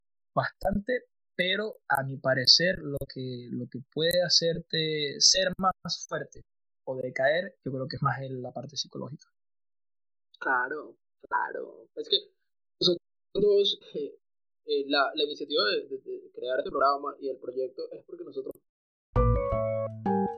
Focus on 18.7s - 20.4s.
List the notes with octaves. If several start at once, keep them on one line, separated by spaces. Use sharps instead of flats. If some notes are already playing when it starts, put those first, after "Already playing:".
A1 A#2 B4 D6
G#2 C#5
A2 E5
G3 A#4 G5 G#5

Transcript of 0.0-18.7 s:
bastante, pero a mi parecer lo que, lo que puede hacerte ser más fuerte o decaer, yo creo que es más en la parte psicológica. Claro, claro. Es que nosotros, eh, eh, la, iniciativa de, crear este programa y el proyecto es porque nosotros